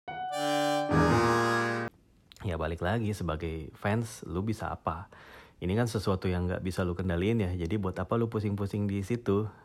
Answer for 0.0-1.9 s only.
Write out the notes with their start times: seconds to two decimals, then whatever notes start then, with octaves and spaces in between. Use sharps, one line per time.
0.08 F#5
0.32 D3 D5 G5
0.89 E1 E2 G3 G#3 D4 G#4
1.10 A#2